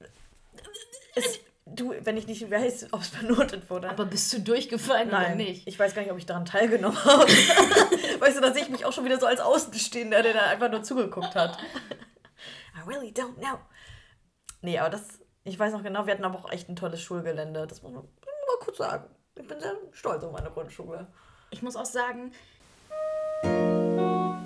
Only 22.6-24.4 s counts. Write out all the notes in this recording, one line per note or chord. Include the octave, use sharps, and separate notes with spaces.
D#5
F3 A3 D4 F4 A#4 C#5
F#4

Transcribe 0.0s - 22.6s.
Es, Du, wenn ich nicht weiß, ob es benotet wurde. Aber bist du durchgefallen Nein, oder nicht? Ich weiß gar nicht, ob ich daran teilgenommen habe. weißt du, da sehe ich mich auch schon wieder so als Außenstehender, der da einfach nur zugeguckt hat. I really don't know. Nee, aber das, ich weiß noch genau, wir hatten aber auch echt ein tolles Schulgelände. Das muss man mal kurz sagen. Ich bin sehr stolz auf meine Grundschule. Ich muss auch sagen,